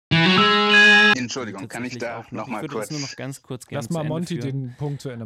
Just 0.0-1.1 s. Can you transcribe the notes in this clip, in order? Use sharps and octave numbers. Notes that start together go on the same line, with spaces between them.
E3
F#3
G#3 E6
G#6 D#7 F#7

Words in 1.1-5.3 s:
Entschuldigung, kann ich da nochmal kurz? Ich würde das nur noch ganz kurz gerne Lass mal Monty den Punkt zu Ende